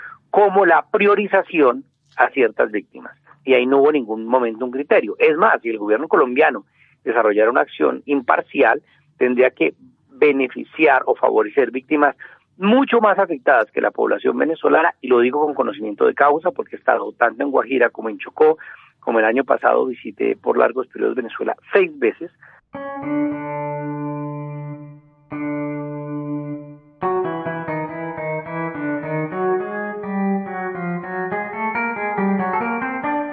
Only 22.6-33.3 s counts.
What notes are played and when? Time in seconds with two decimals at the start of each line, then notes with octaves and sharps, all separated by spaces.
22.75 C#4
23.02 D3 D4
23.32 D3 D4
25.32 D3 D4
27.03 F#3 F#4
27.24 E3 E4
27.46 E3 E4
27.68 D#3 D#4
27.89 E3 E4
28.17 D#3 D#4
28.46 E3 E4
28.75 D3 D4
29.03 D#3 D#4
29.32 F#3 F#4
29.60 G#3 G#4
30.03 G3 G4
30.46 F#3 F#4
30.75 F3 F4
31.03 F#3 F#4
31.32 G#3 G#4
31.53 A3 A4
31.75 A#3 A#4
31.96 G#3 G#4
32.18 G3 G4
32.39 F#3 F#4
32.53 A4
32.60 A#3 A#4
32.82 C4 C5
33.04 D4 D5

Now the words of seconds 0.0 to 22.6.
como la priorización a ciertas víctimas. Y ahí no hubo ningún momento un criterio. Es más, si el gobierno colombiano desarrollara una acción imparcial, tendría que beneficiar o favorecer víctimas mucho más afectadas que la población venezolana, y lo digo con conocimiento de causa, porque he estado tanto en Guajira como en Chocó, como el año pasado visité por largos periodos Venezuela seis veces,